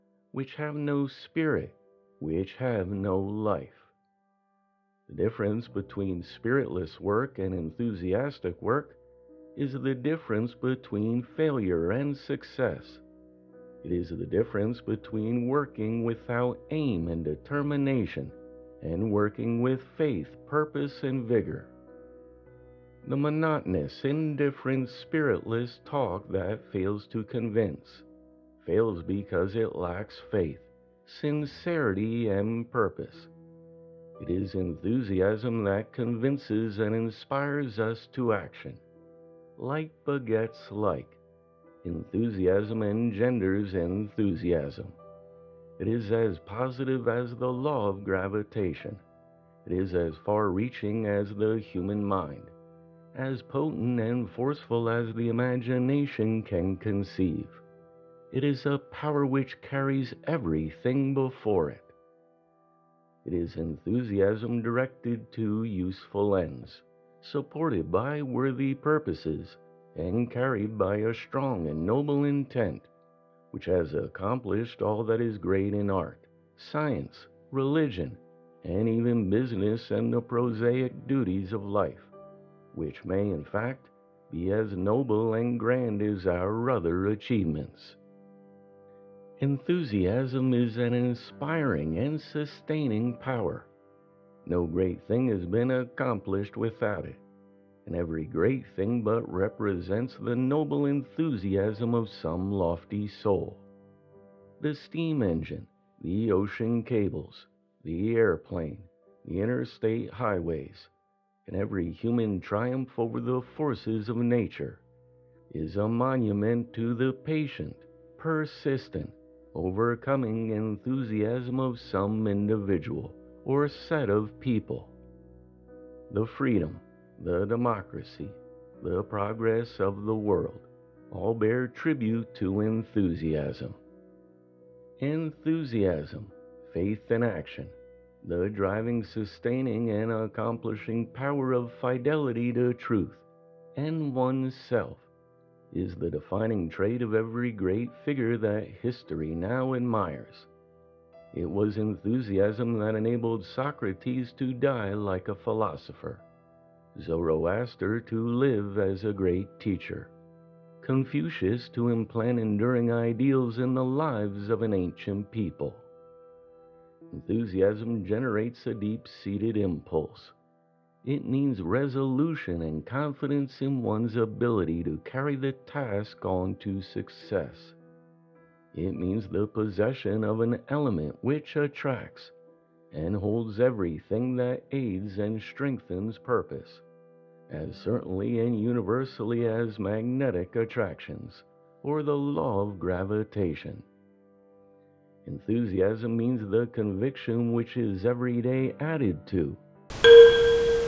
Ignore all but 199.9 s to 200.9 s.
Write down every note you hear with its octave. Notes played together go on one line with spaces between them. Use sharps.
A#4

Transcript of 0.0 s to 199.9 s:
which have no spirit, which have no life. The difference between spiritless work and enthusiastic work is the difference between failure and success. It is the difference between working without aim and determination and working with faith, purpose, and vigor. The monotonous, indifferent, spiritless talk that fails to convince fails because it lacks faith, sincerity, and purpose. It is enthusiasm that convinces and inspires us to action. Like begets like. Enthusiasm engenders enthusiasm. It is as positive as the law of gravitation. It is as far reaching as the human mind, as potent and forceful as the imagination can conceive. It is a power which carries everything before it. It is enthusiasm directed to useful ends, supported by worthy purposes, and carried by a strong and noble intent, which has accomplished all that is great in art, science, religion, and even business and the prosaic duties of life, which may, in fact, be as noble and grand as our other achievements. Enthusiasm is an inspiring and sustaining power. No great thing has been accomplished without it, and every great thing but represents the noble enthusiasm of some lofty soul. The steam engine, the ocean cables, the airplane, the interstate highways, and every human triumph over the forces of nature is a monument to the patient, persistent, overcoming enthusiasm of some individual or set of people. The freedom, the democracy, the progress of the world all bear tribute to enthusiasm. Enthusiasm, faith in action, the driving, sustaining, and accomplishing power of fidelity to truth and oneself is the defining trait of every great figure that history now admires. It was enthusiasm that enabled Socrates to die like a philosopher, Zoroaster to live as a great teacher, Confucius to implant enduring ideals in the lives of an ancient people. Enthusiasm generates a deep seated impulse it means resolution and confidence in one's ability to carry the task on to success. It means the possession of an element which attracts and holds everything that aids and strengthens purpose, as certainly and universally as magnetic attractions or the law of gravitation. Enthusiasm means the conviction which is every day added to